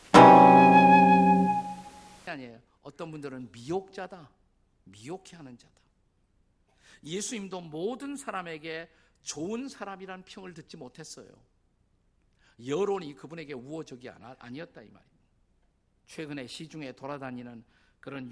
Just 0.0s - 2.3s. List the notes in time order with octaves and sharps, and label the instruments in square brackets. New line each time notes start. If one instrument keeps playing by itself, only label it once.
[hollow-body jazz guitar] F#2 C3 C#4 [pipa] D#3 E3 G3 [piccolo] G#5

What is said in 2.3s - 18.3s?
아니에요. 어떤 분들은 미혹자다. 미혹해 하는 자다. 예수님도 모든 사람에게 좋은 사람이란 평을 듣지 못했어요. 여론이 그분에게 우호적이 아니었다 이 말입니다. 최근에 시중에 돌아다니는 그런